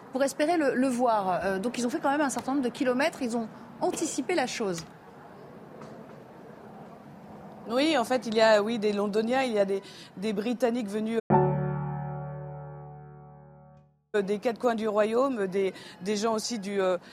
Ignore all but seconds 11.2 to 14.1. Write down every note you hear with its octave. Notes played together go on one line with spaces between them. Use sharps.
D2 F#3 F#5 A5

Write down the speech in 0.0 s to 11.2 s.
pour espérer le voir. donc ils ont fait quand même un certain nombre de kilomètres. Ils ont anticipé la chose. Oui, en fait, il y a oui, des Londoniens, il y a des, Britanniques venus